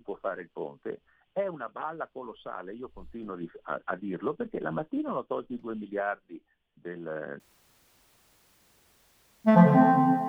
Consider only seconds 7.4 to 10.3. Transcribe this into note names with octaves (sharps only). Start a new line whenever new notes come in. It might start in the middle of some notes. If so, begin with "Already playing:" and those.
A3
F3
D3
C4